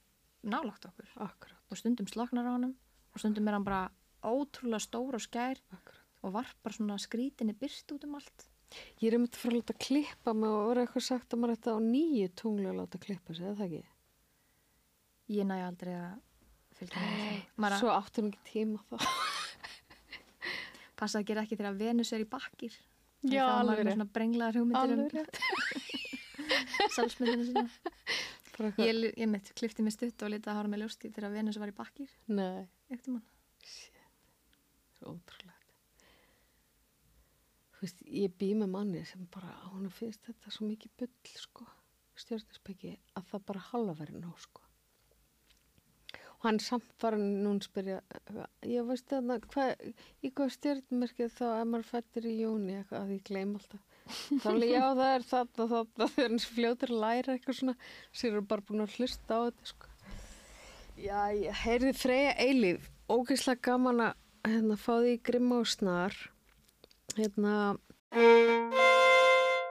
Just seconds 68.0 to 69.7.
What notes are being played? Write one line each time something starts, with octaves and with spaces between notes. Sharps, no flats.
A#3 A#4
C5 F5